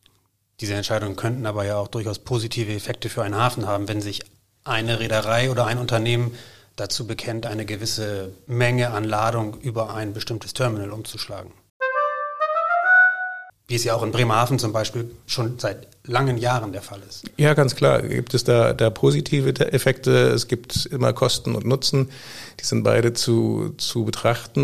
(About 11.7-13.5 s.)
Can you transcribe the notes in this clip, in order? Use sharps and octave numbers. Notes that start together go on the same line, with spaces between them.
C5
D5
D#5
E5
F5
F#5